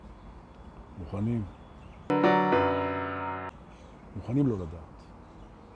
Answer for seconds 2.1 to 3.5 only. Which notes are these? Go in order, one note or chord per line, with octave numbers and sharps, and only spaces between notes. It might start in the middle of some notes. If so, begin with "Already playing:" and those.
Already playing: D3 F#3 A#4 B4
F#3 D5
F#2 B4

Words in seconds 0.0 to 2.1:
מוכנים.